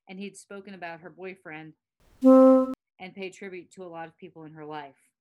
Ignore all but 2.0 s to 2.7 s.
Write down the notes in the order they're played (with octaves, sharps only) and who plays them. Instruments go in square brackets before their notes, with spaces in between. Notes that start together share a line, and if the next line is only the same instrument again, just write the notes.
[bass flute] C4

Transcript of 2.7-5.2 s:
and paid tribute to a lot of people in her life.